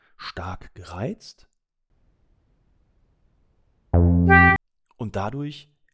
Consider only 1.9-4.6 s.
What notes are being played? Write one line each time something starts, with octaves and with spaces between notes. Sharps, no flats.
F2
G4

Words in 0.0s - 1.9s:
stark gereizt